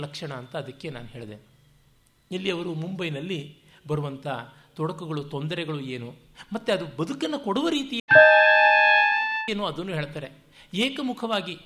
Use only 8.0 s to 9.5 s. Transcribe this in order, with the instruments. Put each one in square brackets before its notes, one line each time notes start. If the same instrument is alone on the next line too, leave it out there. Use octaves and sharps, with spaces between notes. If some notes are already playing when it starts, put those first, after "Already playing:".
[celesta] D#5 G6 [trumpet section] G#5 [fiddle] A5